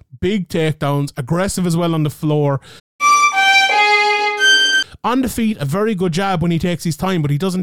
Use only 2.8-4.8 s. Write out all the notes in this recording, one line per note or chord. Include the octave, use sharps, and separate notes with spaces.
D6
G5
G#4
G6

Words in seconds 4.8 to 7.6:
On the feet, a very good jab when he takes his time, but he doesn't